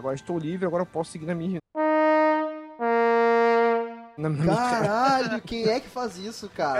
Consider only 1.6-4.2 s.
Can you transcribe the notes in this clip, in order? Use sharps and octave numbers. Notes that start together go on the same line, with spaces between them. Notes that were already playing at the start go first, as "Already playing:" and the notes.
D#4
A#3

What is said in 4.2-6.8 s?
Na minha Caralho, quem é que faz isso, cara?